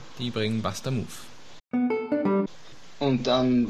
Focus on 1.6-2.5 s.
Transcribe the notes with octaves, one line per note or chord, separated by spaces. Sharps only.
B3
A4
D4
G3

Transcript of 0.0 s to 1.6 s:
die bringen Buster Move.